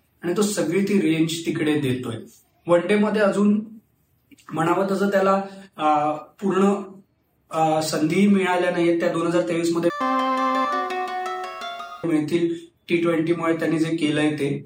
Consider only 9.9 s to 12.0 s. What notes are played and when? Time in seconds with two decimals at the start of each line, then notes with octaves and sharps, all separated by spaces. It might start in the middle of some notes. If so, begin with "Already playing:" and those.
Already playing: D5
10.01 C4 G5
10.19 G5
10.37 D5
10.55 D5
10.72 F#4
10.90 F#4
11.08 F#4
11.26 E5
11.44 C#5
11.61 F5
11.79 D#6